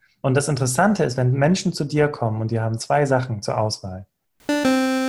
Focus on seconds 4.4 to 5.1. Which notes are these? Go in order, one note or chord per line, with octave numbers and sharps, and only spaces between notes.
D4
C4